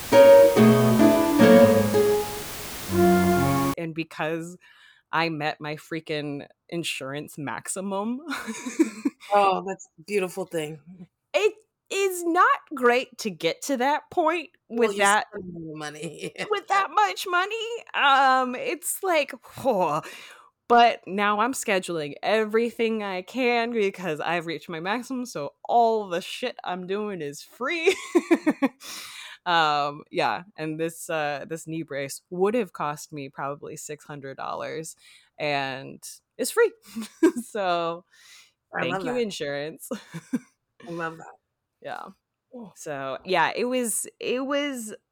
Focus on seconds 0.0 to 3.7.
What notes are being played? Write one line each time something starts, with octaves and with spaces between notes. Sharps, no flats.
D#4 F#4 A#4 B4 C#5
B2 A3 F#4 G#4
D4 E4 G#4 B4
F#3 A#3 B3 A4 C5 C#5
G#2
G#4
F#2 F4
C#3